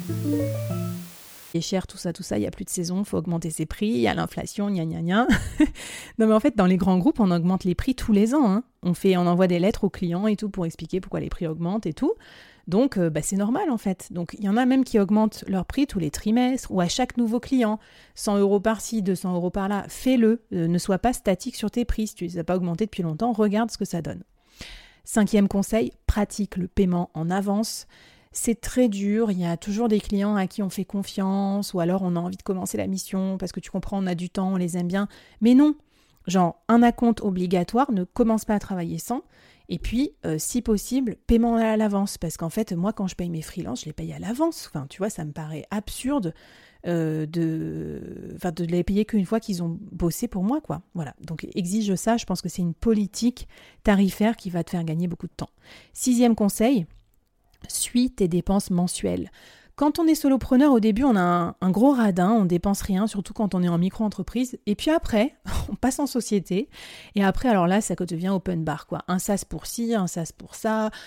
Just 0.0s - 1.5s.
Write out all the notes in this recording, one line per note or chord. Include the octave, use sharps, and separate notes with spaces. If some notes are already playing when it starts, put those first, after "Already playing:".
Already playing: F3
A2 E4
D4
A#4
A2 C#5
D5
F3 E5